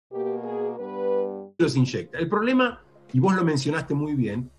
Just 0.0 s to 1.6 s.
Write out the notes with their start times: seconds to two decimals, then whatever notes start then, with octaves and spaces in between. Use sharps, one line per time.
0.12 B2 A#3 G4
0.44 G#4
0.77 G2 G3 B3 B4